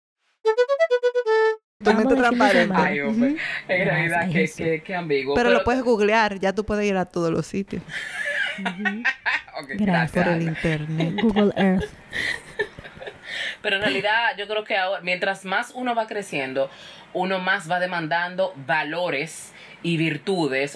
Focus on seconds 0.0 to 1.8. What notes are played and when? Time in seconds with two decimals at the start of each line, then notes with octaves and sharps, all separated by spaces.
0.45 A4
0.56 B4
0.68 C#5
0.78 E5
0.90 B4
1.02 B4
1.14 B4
1.25 A4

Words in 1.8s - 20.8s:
tu mente transparente. Ay, hombre. En realidad, que ambiguo. Pero lo puedes googlear, ya tú puedes ir a todos los sitios Gracias. por el internet. Google Earth. Pero en realidad yo creo que ahora, mientras más uno va creciendo, uno más va demandando valores y virtudes,